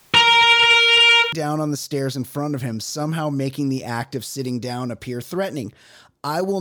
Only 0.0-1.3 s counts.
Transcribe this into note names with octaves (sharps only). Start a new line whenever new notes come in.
A#4 A#5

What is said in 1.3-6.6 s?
down on the stairs in front of him, somehow making the act of sitting down appear threatening. I will